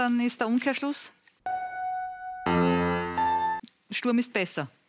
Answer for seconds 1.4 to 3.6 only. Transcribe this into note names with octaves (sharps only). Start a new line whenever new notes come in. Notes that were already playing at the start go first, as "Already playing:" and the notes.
F#5
F2
A5